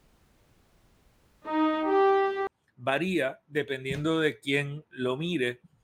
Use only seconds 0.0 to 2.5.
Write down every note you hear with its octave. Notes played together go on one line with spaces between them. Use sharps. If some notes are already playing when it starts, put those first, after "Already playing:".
D#4
G4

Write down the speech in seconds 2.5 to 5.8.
varía dependiendo de quién lo mire,